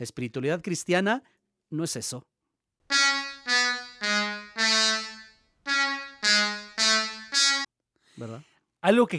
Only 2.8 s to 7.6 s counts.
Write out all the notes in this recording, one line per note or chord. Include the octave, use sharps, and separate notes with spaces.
C#4
B3
G#3
A3
C#4
G#3
A3
C#4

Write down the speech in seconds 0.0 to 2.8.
espiritualidad cristiana no es eso.